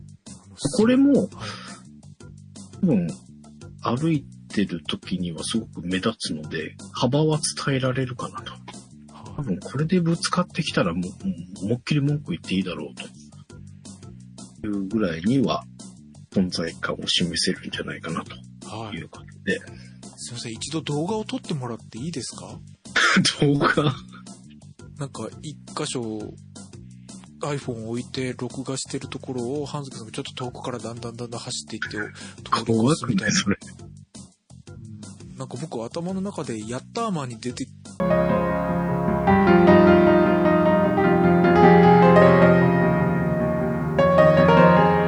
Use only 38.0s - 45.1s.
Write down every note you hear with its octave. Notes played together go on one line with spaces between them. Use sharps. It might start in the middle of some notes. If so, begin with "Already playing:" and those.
Already playing: C#2 F3 C#5
C#3 D#5
C#2 C5
C#3
F3
C#3
C#2
G2 G4
F3 F4
G2 D#4
G2 F4
F3 D#4
F3 F4
F3 D#4
G2 D#4
C3 D#4
G4
F2 F4
F3 F4
F2 F4
G#4
F2 G4
C3 G#4
F3 C5
D#5
C3 C#5
F3 D#5
C#3
D#2
F3
D#2
D#2
D#2
D#2
F2 C#5
D#3 D#5
F2 C#5
A#4
F2 C5
F2 G#4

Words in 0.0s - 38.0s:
これも、はい多分、歩いてる時にはすごく目立つので、幅は伝えられるかなと。多分これでぶつかってきたらもう、思いっきり文句言っていいだろうと。いうぐらいには存在感を示せるんじゃないかなとはいいうことで。すいません、一度動画を撮ってもらっていいですか？動画？なんか、一箇所、iPhone を置いて録画してるところを、ハンズケさんがちょっと遠くからだんだんだんだん走っていって、通り怖越すみたいな。くないそれ。うんなんか僕頭の中で、ヤッターマンに出て